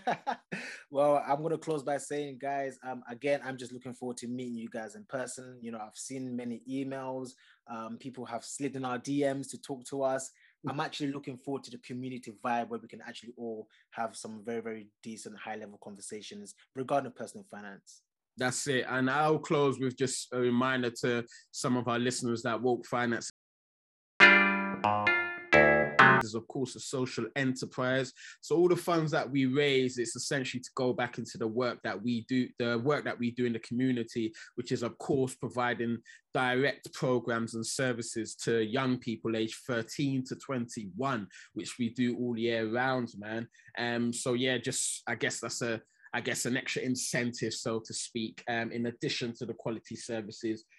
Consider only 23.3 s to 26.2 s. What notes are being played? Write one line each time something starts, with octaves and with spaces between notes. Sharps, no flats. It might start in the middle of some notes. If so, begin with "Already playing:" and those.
G3 D4 F4 G4 G#4
G#2
F4
D2 E4
C3 F#3 G#3 A3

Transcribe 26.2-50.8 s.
is, of course, a social enterprise. So all the funds that we raise, it's essentially to go back into the work that we do, the work that we do in the community, which is, of course, providing direct programs and services to young people aged 13 to 21, which we do all year round, man. Um, so yeah, just I guess that's a I guess, an extra incentive, so to speak, um, in addition to the quality services